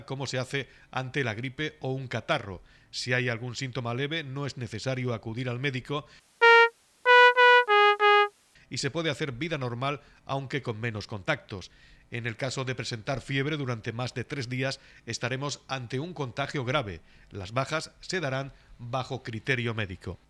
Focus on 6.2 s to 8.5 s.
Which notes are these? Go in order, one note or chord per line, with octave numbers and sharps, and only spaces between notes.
A#4
B4
B4
G#4
G#4